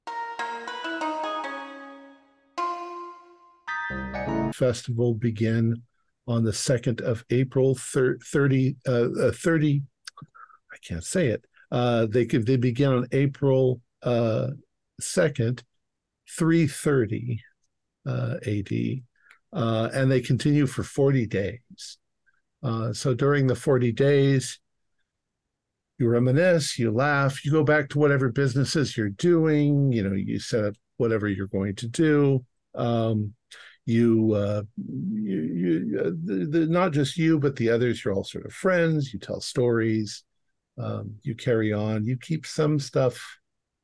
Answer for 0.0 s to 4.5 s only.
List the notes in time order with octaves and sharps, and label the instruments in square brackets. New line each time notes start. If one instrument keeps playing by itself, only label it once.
[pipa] A#4
A#3
B4
E4
D#4
G#4
C#4
F4
[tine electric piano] A#5 D#6 G6 A6 B6
C2
C2 D5 D#5 F#5 G#5 C#7
A1 C#3 A3 E4 A#5